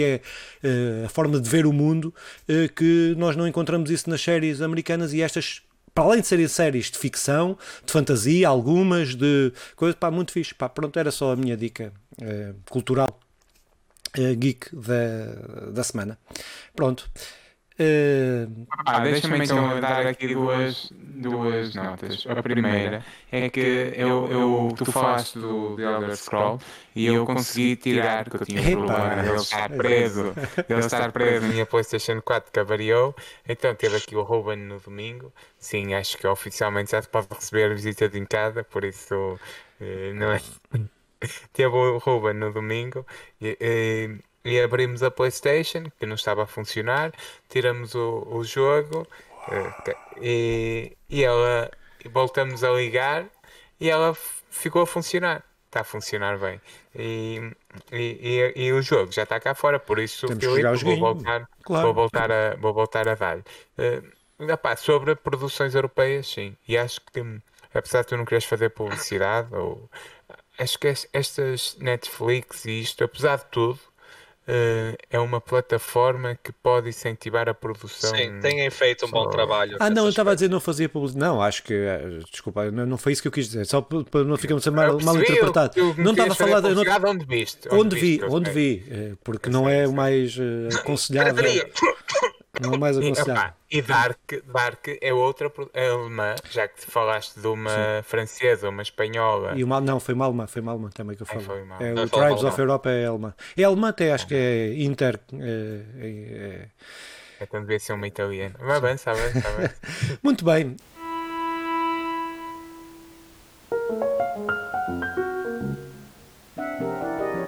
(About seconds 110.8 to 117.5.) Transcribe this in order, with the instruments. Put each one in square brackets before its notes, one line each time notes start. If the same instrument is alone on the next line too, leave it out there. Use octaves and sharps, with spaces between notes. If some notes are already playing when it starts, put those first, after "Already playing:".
[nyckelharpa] E4 B5
[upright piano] A#4
A3
C#5
F5
G#3
F6
F#5
F2
G6
F#4
A#3
C#2
[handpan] C4 D4 E5 F#5
C3 F3 C4 C#4 G4 A#4
E4 A#4 D5 F#5
G4 G#4 A#4 D5 D#5
F3 C#4 F4 C#5